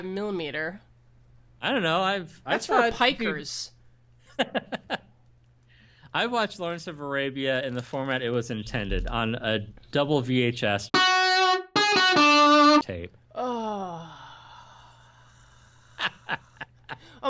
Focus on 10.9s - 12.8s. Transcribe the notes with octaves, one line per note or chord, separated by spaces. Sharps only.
F#4
G#4
F#4
D4